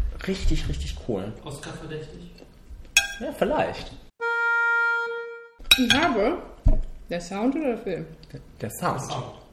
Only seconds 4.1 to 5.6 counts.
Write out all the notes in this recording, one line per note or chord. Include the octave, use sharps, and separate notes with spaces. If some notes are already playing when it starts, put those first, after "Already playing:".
A#4